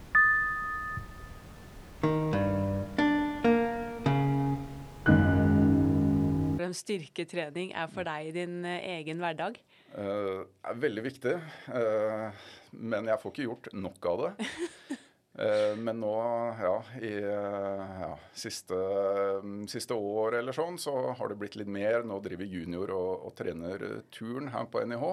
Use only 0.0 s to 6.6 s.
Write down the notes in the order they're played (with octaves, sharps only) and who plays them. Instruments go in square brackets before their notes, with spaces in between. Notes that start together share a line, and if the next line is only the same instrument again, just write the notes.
[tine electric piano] D#6 A6
[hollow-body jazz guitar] D#3
G2
D4
A#3
C#3
[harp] G#1 F#2 [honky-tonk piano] C#2 D#3 F#6